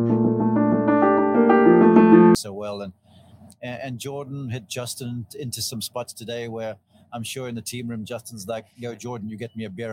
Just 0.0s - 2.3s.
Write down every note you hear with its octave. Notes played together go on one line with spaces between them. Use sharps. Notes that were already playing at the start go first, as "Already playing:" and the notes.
Already playing: A#2
A3
A3
A3
D4
A3
D4
G4
D4
A#3
G4
F3
A3
A3
F3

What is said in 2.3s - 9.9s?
so well. And and Jordan hit Justin into some spots today where I'm sure in the team room, Justin's like, "Yo, Jordan, you get me a beer,